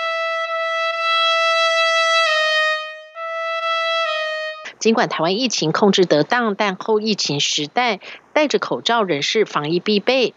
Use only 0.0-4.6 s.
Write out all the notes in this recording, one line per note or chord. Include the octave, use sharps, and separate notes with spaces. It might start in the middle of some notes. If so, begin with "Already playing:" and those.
Already playing: E5
E5
E5
D#5
E5
E5
D#5